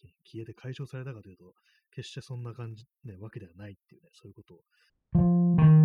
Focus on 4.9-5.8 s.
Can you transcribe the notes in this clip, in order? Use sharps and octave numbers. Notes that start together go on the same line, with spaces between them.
F3
D#3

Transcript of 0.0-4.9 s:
消えて解消されたかというと、決してそんな感じ、ね、わけではないっていうね、そういうことを、